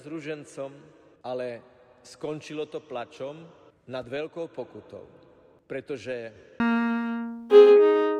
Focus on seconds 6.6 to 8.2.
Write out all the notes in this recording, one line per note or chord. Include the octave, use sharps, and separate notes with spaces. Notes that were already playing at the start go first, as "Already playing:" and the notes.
Already playing: A#3
C4 G#4
D#4